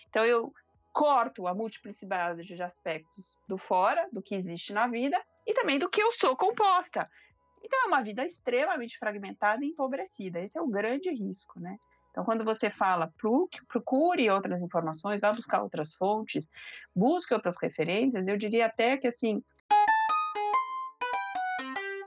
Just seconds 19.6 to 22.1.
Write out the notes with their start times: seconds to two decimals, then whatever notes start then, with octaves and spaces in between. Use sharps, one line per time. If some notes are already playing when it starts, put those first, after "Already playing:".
19.71 G#4
19.88 A5
20.09 D#6
20.35 G#4
20.54 C6
21.01 B4
21.13 G5
21.35 F#5
21.59 C4
21.76 G4